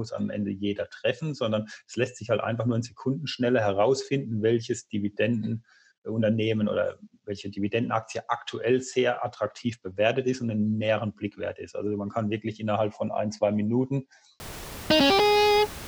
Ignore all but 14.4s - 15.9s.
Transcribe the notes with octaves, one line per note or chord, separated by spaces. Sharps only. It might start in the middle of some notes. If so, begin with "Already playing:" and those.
D#4
C#4
G4
G#4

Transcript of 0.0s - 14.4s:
muss am Ende jeder treffen, sondern es lässt sich halt einfach nur in Sekundenschnelle herausfinden, welches Dividenden Unternehmen oder welche Dividendenaktie aktuell sehr attraktiv bewertet ist und einen näheren Blickwert ist. Also man kann wirklich innerhalb von ein, zwei Minuten